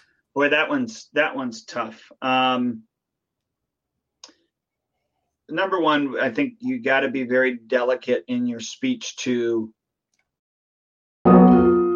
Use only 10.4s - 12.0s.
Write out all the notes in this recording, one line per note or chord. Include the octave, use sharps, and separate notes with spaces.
F#3 B3 A4 D#6
F4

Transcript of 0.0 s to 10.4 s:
Boy, that one's that one's tough. Um, number one, I think you got to be very delicate in your speech to